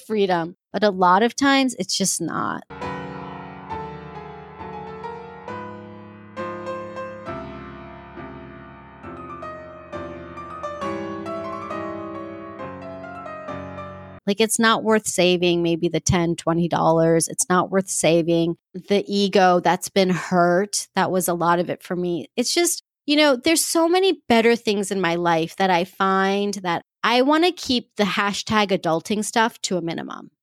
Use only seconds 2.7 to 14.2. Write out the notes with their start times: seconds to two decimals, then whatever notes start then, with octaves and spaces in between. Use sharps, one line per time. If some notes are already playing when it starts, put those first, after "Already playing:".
Already playing: D#2 C#3 F#3 A4 A#4
2.81 D#2 C#3 F#3 B4 B5
3.70 D#2 D3 F#3 A4 A5
4.15 G#4 G#5
4.59 D#2 D3 F#3 A5
4.73 G#5
4.87 A4 A5
5.03 A#4 A#5
5.48 G#2 F3 B4 B5
6.37 G#2 F3 C5 C6
6.66 C5 C6
6.96 C5 C6
7.26 C#2 C3 F3 E5 E6
8.15 C#2 C3 F3
9.03 E2 C3 F3 E6
9.17 D#6
9.29 D6
9.42 D#5 D#6
9.92 E2 C3 F3 D5 D6
10.37 D6
10.50 D#6
10.63 D5 D6
10.81 G#2 E3 G3 C#5 C#6
11.26 E5 E6
11.44 C6
11.52 C#6
11.61 D6
11.70 G#2 E3 G3 D#5 D#6
12.14 C#5 C#6
12.59 F#2 C#3 F#3 C5 C6
12.82 E5 E6
13.03 F5 F6
13.15 E6
13.26 D#5 D#6
13.48 F#2 C#3 F#3 D5 D6
13.77 D5 D6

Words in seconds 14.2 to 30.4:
Like it's not worth saving maybe the 10, 20 dollars. It's not worth saving the ego that's been hurt. That was a lot of it for me. It's just, you know, there's so many better things in my life that I find that I want to keep the hashtag adulting stuff to a minimum.